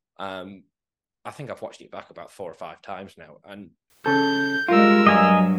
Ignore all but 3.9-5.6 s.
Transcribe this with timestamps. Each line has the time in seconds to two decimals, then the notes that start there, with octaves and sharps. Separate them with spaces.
4.06 C#3 A4 G6
4.68 G3 G#3 F4 A#4 E6
5.07 G2 F#3 D#5 G#5 A#5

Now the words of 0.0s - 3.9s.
Um, I think I've watched it back about four or five times now, and